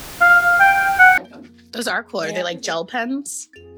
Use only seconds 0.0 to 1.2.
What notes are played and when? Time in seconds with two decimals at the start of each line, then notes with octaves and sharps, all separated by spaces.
0.21 F5
0.60 G5
0.99 F#5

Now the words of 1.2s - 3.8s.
Those are cool. Are they like gel pens?